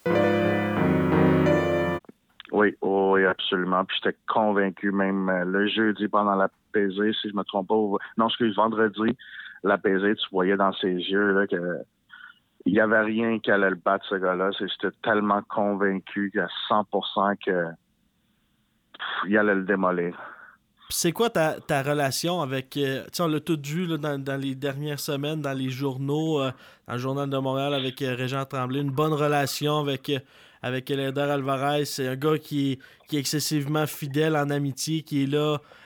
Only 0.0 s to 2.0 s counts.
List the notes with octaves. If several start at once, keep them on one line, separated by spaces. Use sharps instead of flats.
G#2 F3 B4
D5
B4
G#2 F3
F2 D#3 F#3
F2 D#3 F#3
F2 F3 D5
F3